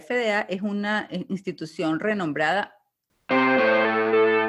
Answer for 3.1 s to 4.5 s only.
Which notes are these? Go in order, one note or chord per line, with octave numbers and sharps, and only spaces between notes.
C3 C5
A2
A4
A4
A4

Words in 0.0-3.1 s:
FDA es una institución renombrada